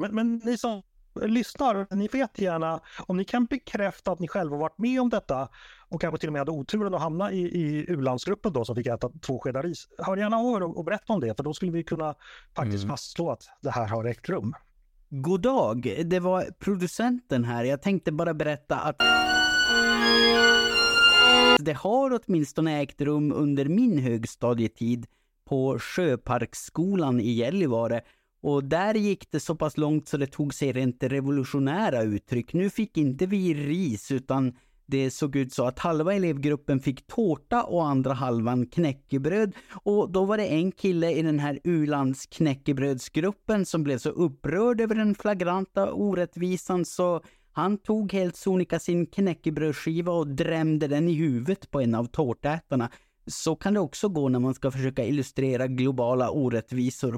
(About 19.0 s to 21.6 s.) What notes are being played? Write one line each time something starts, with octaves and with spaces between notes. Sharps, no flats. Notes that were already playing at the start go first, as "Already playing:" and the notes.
Already playing: A#3 D#4 F#4 F6
F#6
A#3 F4 G#4
G#6
F#6
F6
B3 F4 G#4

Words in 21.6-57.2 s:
det har åtminstone ägt rum under min högstadietid på Sjöparksskolan i Gällivare. Och där gick det så pass långt så det tog sig rent revolutionära uttryck. Nu fick inte vi ris utan det såg ut så att halva elevgruppen fick tårta och andra halvan knäckebröd. Och då var det en kille i den här u-landsknäckebrödsgruppen som blev så upprörd över den flagranta orättvisan så han tog helt sonika sin knäckebrödsskiva och drämde den i huvudet på en av tårtätarna. Så kan det också gå när man ska försöka illustrera globala orättvisor